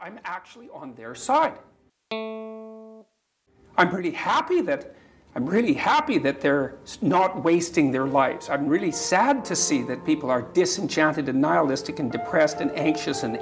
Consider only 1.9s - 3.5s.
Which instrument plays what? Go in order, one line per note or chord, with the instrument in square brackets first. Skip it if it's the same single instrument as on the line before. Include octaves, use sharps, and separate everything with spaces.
[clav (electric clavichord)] A3